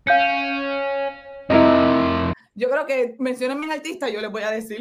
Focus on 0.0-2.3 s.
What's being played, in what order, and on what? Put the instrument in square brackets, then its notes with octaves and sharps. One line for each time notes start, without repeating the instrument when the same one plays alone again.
[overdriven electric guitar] C#4 [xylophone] F5 G6 C#7
[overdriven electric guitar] F2 C3 [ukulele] E4 A#4 D#5